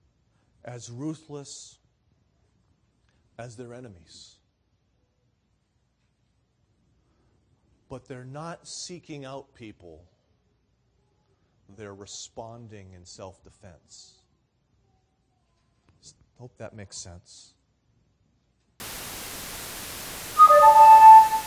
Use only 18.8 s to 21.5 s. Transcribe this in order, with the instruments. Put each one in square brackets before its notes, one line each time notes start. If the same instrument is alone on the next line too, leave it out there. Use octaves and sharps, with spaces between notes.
[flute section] D#6
D5
A5
A5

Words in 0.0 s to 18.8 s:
as ruthless as their enemies. But they're not seeking out people, they're responding in self defense. Hope that makes sense.